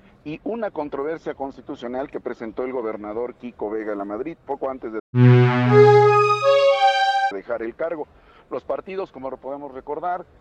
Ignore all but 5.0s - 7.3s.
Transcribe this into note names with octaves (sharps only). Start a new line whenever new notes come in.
B2
G#4
D#6
C#5
G5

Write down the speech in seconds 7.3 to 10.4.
dejar el cargo. Los partidos, como podemos recordar,